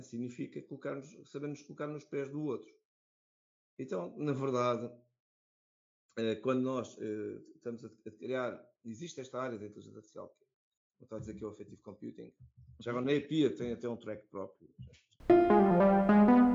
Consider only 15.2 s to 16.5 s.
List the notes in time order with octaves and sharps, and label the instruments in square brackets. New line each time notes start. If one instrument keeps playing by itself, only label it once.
[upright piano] F4
[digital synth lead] G#3
G3
F3
G3
G#3
B3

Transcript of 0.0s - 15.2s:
significa colocar sabermos colocar nos pés do outro. Então, na verdade, eh, quando nós eh, estamos a criar, existe esta área da inteligência artificial, que está a dizer que é o Affective Computing. Já agora na EPIA tem até um track próprio,